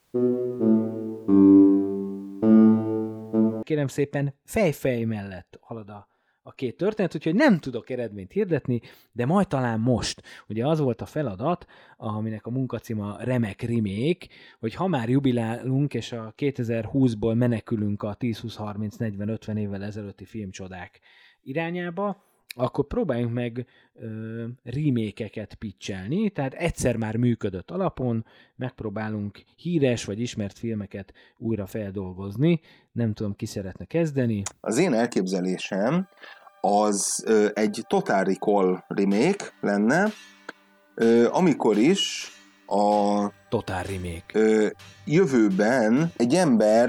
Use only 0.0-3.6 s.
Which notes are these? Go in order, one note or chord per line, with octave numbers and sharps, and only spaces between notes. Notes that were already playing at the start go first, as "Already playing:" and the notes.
B2
A2
G2
A2
A2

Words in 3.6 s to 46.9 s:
kérem szépen fej-fej mellett halad a, a két történet, úgyhogy nem tudok eredményt hirdetni, de majd talán most. Ugye az volt a feladat, aminek a munkacíma remek remake, hogy ha már jubilálunk, és a 2020-ból menekülünk a 10-20-30-40-50 évvel ezelőtti filmcsodák irányába, akkor próbáljunk meg ö, remake-eket pitchelni, tehát egyszer már működött alapon, megpróbálunk híres vagy ismert filmeket újra feldolgozni. Nem tudom, ki szeretne kezdeni. Az én elképzelésem az ö, egy Total Recall remake lenne, ö, amikor is a Totál remake. ö, jövőben egy ember